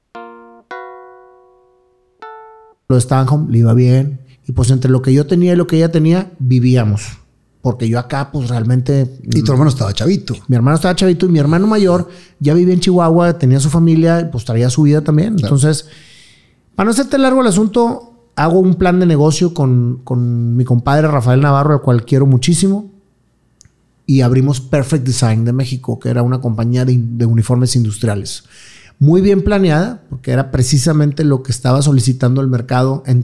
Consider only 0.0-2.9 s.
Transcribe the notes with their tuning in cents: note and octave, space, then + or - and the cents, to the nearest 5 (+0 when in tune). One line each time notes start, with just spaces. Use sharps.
A#3 +0 F4 +0
F#4 +0 B4 +0 F5 -15
A4 +0 F#5 -15